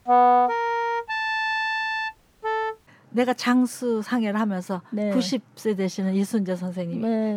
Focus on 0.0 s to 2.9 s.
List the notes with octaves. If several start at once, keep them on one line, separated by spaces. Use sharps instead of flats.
B3
A#4
A5
A4